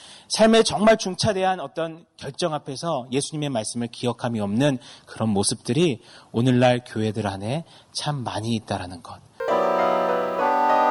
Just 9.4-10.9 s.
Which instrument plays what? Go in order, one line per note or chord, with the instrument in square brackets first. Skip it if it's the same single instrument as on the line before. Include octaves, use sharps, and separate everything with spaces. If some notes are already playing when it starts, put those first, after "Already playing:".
Already playing: [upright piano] A#4 C5
[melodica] F#3 B3 E4 G4 [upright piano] D5 E5
[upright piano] D#5 F5
B4
[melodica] B3 D4 G4 [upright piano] B4 C#5
[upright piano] C#5 D#5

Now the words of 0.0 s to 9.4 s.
삶의 정말 중차대한 어떤 결정 앞에서 예수님의 말씀을 기억함이 없는 그런 모습들이 오늘날 교회들 안에 참 많이 있다라는 것,